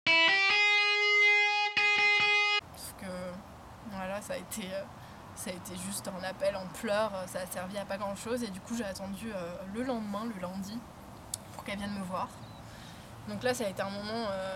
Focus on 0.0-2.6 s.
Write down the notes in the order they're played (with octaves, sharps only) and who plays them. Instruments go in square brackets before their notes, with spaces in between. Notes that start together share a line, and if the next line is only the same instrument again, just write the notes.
[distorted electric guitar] E4
G4
G#4
G#4
G#4
G#4